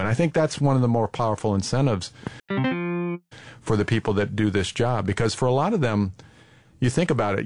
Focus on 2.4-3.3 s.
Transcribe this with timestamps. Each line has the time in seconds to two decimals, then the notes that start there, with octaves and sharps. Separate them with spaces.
2.50 G3
2.57 C3
2.64 C4
2.71 F3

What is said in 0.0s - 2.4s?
And I think that's one of the more powerful incentives